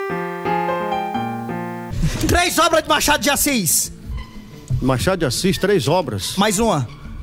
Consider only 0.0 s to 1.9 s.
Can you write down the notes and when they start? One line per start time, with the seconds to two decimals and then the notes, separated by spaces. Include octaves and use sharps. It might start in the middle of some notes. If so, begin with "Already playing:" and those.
Already playing: G4
0.10 F3
0.45 F3 G#4
0.68 C5
0.80 G#3
0.92 G5
1.14 A#2 G5
1.49 F3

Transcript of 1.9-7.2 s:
Três obras de Machado de Assis. Machado de Assis, três obras. Mais uma.